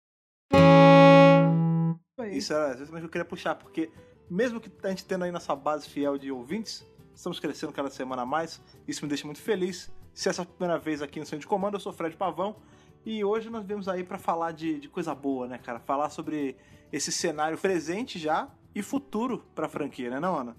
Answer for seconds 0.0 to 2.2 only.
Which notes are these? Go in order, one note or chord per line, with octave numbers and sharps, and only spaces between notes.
E3 C#4 G#4